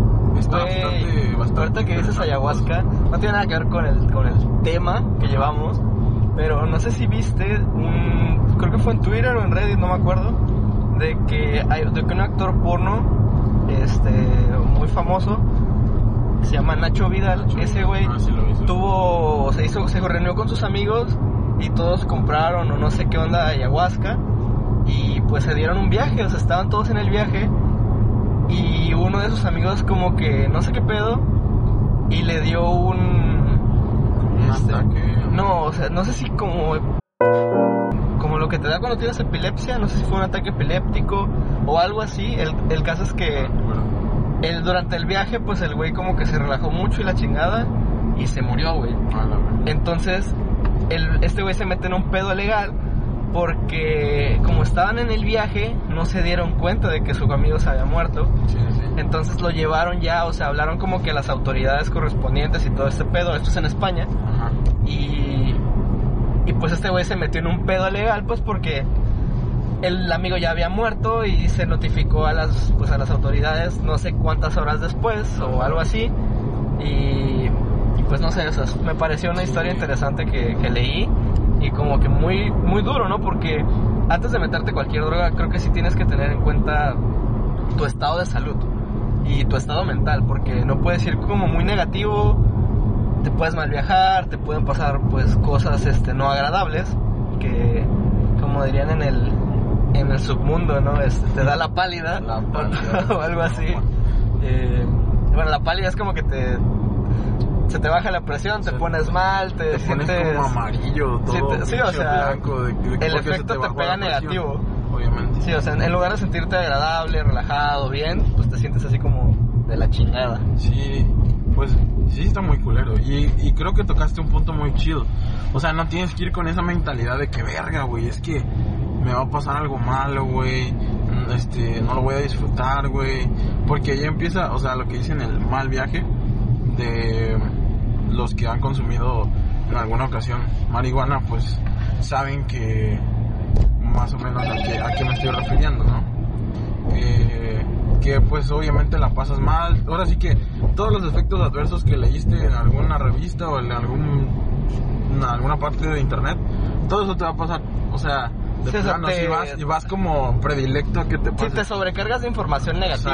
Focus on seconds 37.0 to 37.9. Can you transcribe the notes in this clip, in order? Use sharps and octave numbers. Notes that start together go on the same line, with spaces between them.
A#2 B4
G3 A#3 C#4